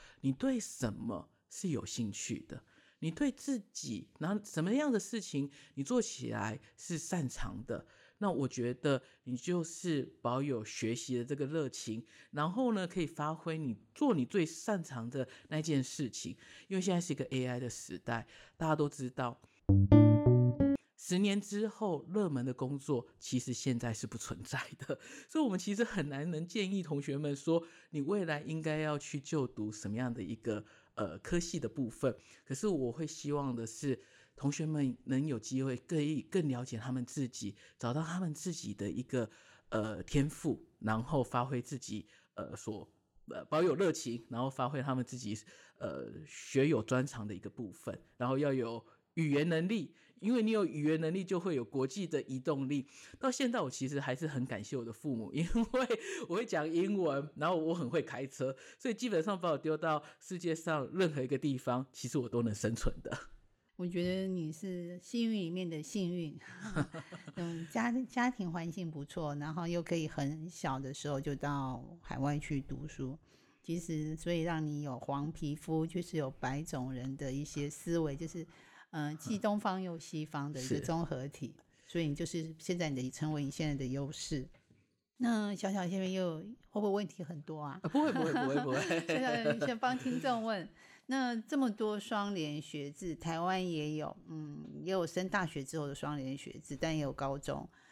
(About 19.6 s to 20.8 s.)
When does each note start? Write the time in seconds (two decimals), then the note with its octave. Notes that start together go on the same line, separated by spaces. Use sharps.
19.69 G2
19.92 A2 D4
20.26 B2
20.60 C#4